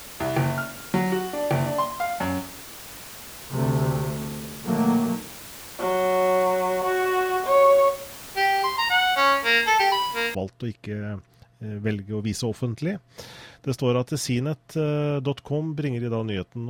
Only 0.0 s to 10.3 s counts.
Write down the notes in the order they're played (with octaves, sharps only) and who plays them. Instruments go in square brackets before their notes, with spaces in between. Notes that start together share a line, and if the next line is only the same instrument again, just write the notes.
[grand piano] C2
F#1
F6
F#3
F#4
D4
F#1
D4
C6
F5
F#2
[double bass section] D2 C3 A3
B2 D#3 F#3 A3 A#3
[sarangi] F#3
F#4
C#5
[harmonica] G4
C6
A#5
F#5
C#4
A#3
A4
G4
B5
A#3